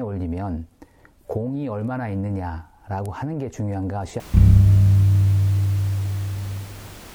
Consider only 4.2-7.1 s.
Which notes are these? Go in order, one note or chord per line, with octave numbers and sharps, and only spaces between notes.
G2 D#3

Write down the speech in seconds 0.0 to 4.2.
올리면 공이 얼마나 있느냐라고 하는 게 중요한 것이